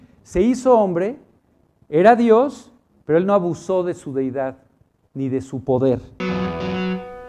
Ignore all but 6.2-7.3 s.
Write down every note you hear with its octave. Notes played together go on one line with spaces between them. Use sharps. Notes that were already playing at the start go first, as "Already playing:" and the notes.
Already playing: F#3 B3
E2
E2
F#3